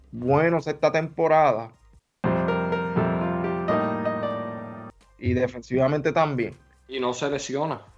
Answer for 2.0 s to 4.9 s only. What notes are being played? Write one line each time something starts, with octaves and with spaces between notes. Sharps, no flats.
F2 C3 G3 C5
A#4
A#4
F2 C3 G3 A4
F4
G4
A2 G3 A#3 D#4 D#5
D#5
D5